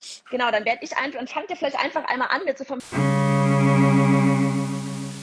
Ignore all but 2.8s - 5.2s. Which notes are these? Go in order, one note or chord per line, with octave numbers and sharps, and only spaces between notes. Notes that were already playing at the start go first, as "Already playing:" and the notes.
C#3 G3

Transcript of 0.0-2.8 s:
genau, dann werde ich einfach, und fangt ihr vielleicht einfach einmal an mit so von